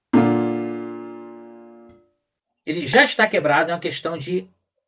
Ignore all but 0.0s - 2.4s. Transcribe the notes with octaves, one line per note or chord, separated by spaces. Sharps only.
A#2 D3 F4